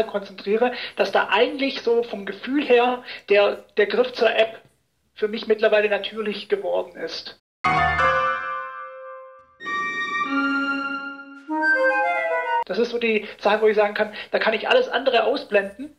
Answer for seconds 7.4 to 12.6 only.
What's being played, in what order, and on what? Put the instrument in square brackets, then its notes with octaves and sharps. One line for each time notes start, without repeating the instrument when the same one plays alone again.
[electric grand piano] D#2 F#5 C#6 D#6 C7
F5 A6
C5 D6 E6 F#6 G#6
[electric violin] D6 A#6
C#4 F6
[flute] D#4
G6
C5
G#5
F5
E5
B4
A#5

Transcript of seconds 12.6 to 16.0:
Das ist so die Sache, wo ich sagen kann, da kann ich alles andere ausblenden.